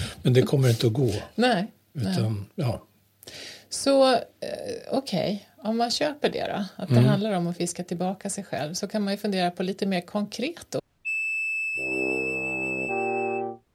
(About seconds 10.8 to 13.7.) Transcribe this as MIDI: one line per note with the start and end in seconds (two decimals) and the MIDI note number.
11.05 13.37 100
11.77 12.84 36
12.88 13.50 46
12.88 13.50 67